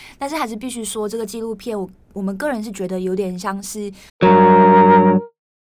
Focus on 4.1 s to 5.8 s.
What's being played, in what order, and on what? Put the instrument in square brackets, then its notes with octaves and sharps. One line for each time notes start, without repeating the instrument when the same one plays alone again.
[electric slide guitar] G2 F#3 [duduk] A#4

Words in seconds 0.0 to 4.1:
但是还是必须说，这个纪录片我我们个人是觉得有点像是